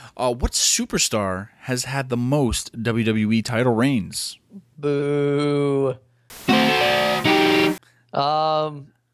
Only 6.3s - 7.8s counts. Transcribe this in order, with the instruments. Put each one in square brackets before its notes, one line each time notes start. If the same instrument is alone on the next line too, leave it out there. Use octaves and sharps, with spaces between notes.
[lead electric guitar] A3 C4 [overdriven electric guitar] F#4 C5
[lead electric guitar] A4
D5
[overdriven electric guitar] F#3 G4 [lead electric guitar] D#4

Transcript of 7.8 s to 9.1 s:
Um,